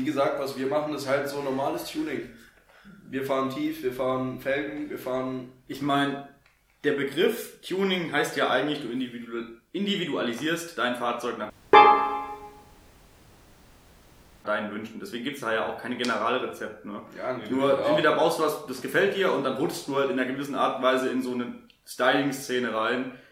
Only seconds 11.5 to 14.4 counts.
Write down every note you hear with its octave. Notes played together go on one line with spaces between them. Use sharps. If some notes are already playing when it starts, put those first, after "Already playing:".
G#4 A4 G#5 A5 C6 D6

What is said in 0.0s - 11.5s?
gesagt, was wir machen, ist halt so normales Tuning. Wir fahren tief, wir fahren Felgen, wir fahren Ich meine, der Begriff Tuning heißt ja eigentlich, du individu individualisierst dein Fahrzeug nach